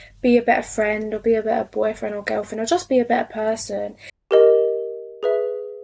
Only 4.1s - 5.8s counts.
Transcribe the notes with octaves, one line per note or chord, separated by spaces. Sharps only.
G4 A#4 D#5
G#4 B4 E5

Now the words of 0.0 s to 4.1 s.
be a better friend or be a better boyfriend or girlfriend or just be a better person